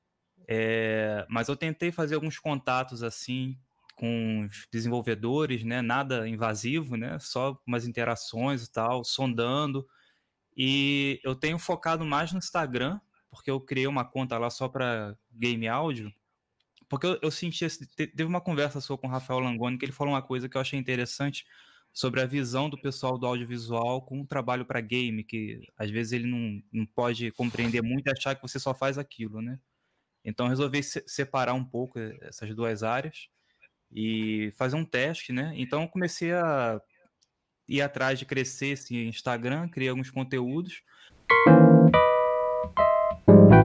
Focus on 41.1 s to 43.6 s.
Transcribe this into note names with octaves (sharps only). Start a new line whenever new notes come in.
A#4 C6 C#6 B6 C7
D#3 E3 A#3 C#4 C5
B4 D#5 B5 D6
D#5 E5 C6
G#2 F3 G3 G#3
A1 E4 F#4 B4 G5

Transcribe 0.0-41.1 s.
É, mas eu tentei fazer alguns contatos assim com os desenvolvedores, né? Nada invasivo, né? Só umas interações e tal, sondando. E eu tenho focado mais no Instagram porque eu criei uma conta lá só para game áudio, porque eu, eu senti, teve uma conversa sua com o Rafael Langoni, que ele falou uma coisa que eu achei interessante sobre a visão do pessoal do audiovisual com o trabalho para game, que às vezes ele não, não pode compreender muito e achar que você só faz aquilo, né? Então resolvi se separar um pouco essas duas áreas e fazer um teste, né? Então comecei a ir atrás de crescer esse Instagram, criei alguns conteúdos,